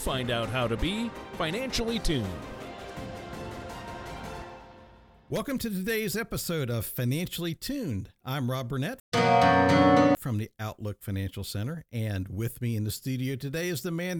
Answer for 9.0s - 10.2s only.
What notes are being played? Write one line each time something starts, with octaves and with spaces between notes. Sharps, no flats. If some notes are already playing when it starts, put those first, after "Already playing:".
B2 F#3 A#3
F#2
D3 F#3
B3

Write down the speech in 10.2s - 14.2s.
from the Outlook Financial Center, and with me in the studio today is the man